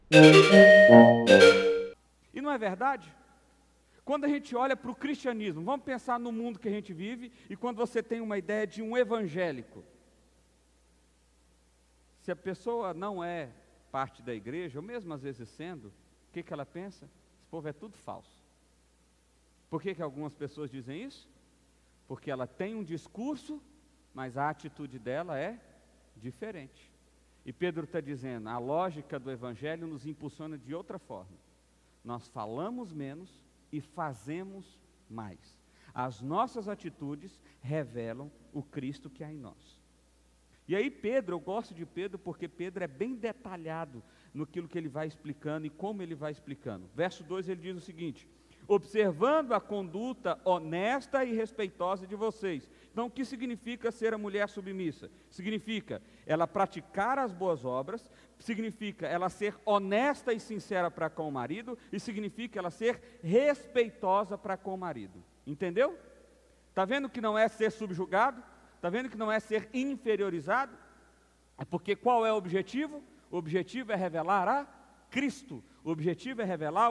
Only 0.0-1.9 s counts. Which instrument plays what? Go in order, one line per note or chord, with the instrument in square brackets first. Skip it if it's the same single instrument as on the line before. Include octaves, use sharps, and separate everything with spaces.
[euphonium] D#3 [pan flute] C5
[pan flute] A#4
G4
A#4
[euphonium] G3 [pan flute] D#5
[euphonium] A#2
[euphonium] G2 [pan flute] C5
[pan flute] A#4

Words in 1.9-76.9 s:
E não é verdade? Quando a gente olha para o cristianismo, vamos pensar no mundo que a gente vive e quando você tem uma ideia de um evangélico. Se a pessoa não é parte da igreja, ou mesmo às vezes sendo, o que, que ela pensa? povo é tudo falso. Por que, que algumas pessoas dizem isso? Porque ela tem um discurso, mas a atitude dela é diferente. E Pedro está dizendo: a lógica do Evangelho nos impulsiona de outra forma. Nós falamos menos e fazemos mais. As nossas atitudes revelam o Cristo que há em nós. E aí, Pedro, eu gosto de Pedro porque Pedro é bem detalhado no que ele vai explicando e como ele vai explicando. Verso 2 ele diz o seguinte: observando a conduta honesta e respeitosa de vocês. Então, o que significa ser a mulher submissa? Significa ela praticar as boas obras, significa ela ser honesta e sincera para com o marido, e significa ela ser respeitosa para com o marido. Entendeu? Está vendo que não é ser subjugado? Está vendo que não é ser inferiorizado? É porque qual é o objetivo? O objetivo é revelar a Cristo. O objetivo é revelar